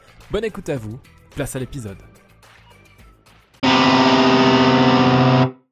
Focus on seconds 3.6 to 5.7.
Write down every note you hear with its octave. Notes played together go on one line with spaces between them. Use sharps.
C3 B3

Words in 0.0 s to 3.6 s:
Bonne écoute à vous, place à l'épisode.